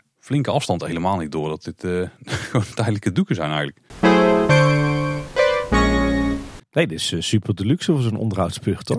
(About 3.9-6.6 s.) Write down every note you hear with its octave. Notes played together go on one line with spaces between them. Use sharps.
F#3 A3 E4 G#4 C5
D3 C5 C#6 G6 D7
B4 C5 D5
A#1 G#3 C#4 C#6 A#6